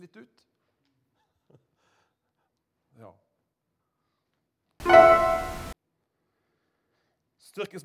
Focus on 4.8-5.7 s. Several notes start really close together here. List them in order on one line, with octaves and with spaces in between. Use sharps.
F4 F#5 E5